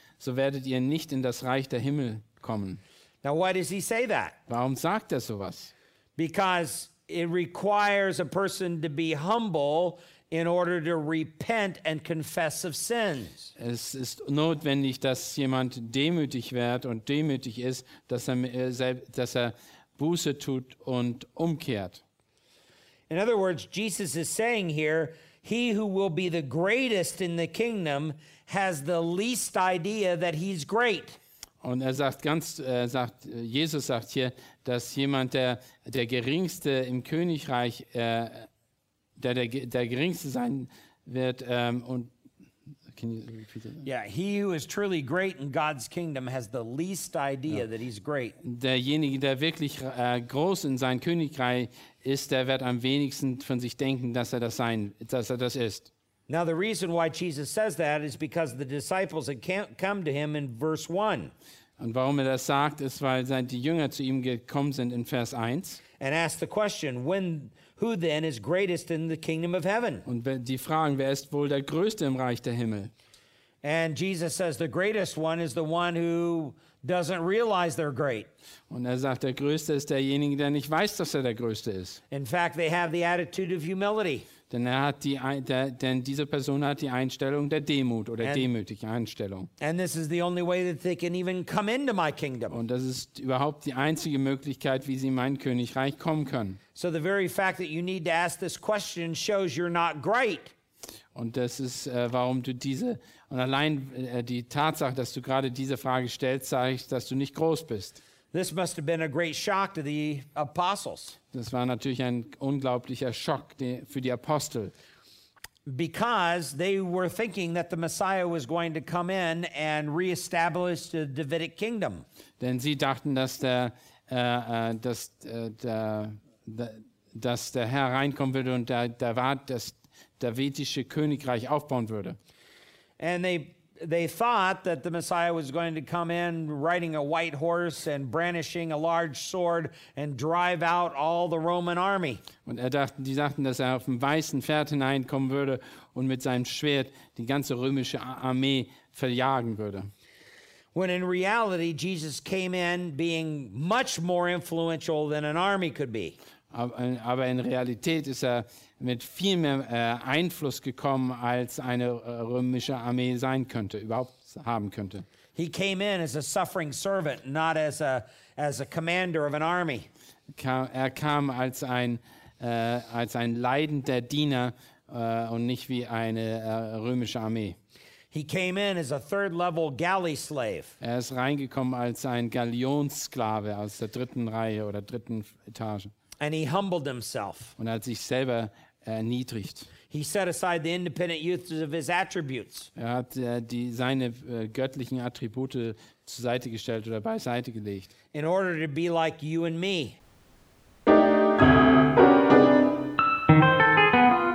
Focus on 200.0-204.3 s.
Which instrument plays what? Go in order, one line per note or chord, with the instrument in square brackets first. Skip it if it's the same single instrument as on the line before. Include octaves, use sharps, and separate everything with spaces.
[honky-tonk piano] A3 D4 D#4 G4
D2 C3 D#6 G#6
C#4 D4 F#4 G4 A#4 B4
C3 D4 D#4 G#4 B4
[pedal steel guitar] E6
D#3
C5
A4
G#4
B3
F4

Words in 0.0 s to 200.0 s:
so werdet ihr nicht in das Reich der Himmel kommen. Now, why does he say that? Warum sagt er sowas? Because it requires a person to be humble in order to repent and confess of sins. Es ist notwendig, dass jemand demütig wird und demütig ist, dass er, äh, dass er Buße tut und umkehrt. In other words, Jesus is saying here, he who will be the greatest in the kingdom has the least idea that he's great. Und er sagt ganz, er sagt, äh, Jesus sagt hier, dass jemand, der der Geringste im Königreich, äh, der, der der Geringste sein wird, ähm, und can you repeat that? Yeah, he who is truly great in God's kingdom has the least idea that he's great. derjenige, der wirklich äh, groß in sein Königreich ist, der wird am wenigsten von sich denken, dass er das sein, dass er das ist. Now, the reason why Jesus says that is because the disciples had come to him in verse 1 Und warum er das sagt, ist, weil die Jünger zu ihm gekommen sind in Vers 1 and asked the question, when, who then is greatest in the kingdom of heaven? und die fragen, wer ist wohl der Größte im Reich der Himmel? And Jesus says the greatest one is the one who doesn't realize they're great. Und er sagt, der Größte ist derjenige, der nicht weiß, dass er der Größte ist. In fact, they have the attitude of humility. Denn, er hat die, der, denn diese Person hat die Einstellung der Demut oder And- demütige Einstellung. And this is the only way that they can even come into my kingdom. Und das ist überhaupt die einzige Möglichkeit, wie sie in mein Königreich kommen können. So the very fact that you need to ask this question shows you're not great. Und das ist, äh, warum du diese, und allein äh, die Tatsache, dass du gerade diese Frage stellst, zeigt, dass du nicht groß bist. This must have been a great shock to the apostles Das war natürlich ein unglaublicher Schock für die Apostel, because they were thinking that the Messiah was going to come in and reestablish the Davidic kingdom. denn sie dachten, dass der, äh, äh, dass, äh, der, der, dass der Herr reinkommen würde und der, der war das davidische Königreich aufbauen würde. And they they thought that the Messiah was going to come in riding a white horse and brandishing a large sword and drive out all the Roman army. Und er dachten, die sagten, dass er auf dem weißen Pferd hineinkommen würde und mit seinem Schwert die ganze römische Armee verjagen würde. When in reality, Jesus came in being much more influential than an army could be. Aber, aber in Realität ist er mit viel mehr äh, Einfluss gekommen, als eine äh, römische Armee sein könnte, überhaupt haben könnte. He came in as a suffering servant, not as a, as a commander of an army. Er kam als ein, äh, als ein leidender Diener äh, und nicht wie eine äh, römische Armee. He came in as a third level galley slave. Er ist reingekommen als ein Galionssklave aus der dritten Reihe oder dritten Etage And he humbled himself. und er hat sich selber erniedrigt. He set aside the independent use of his attributes. Er hat äh, die, seine äh, göttlichen Attribute zur Seite gestellt oder beiseite gelegt, in order to be like you and me.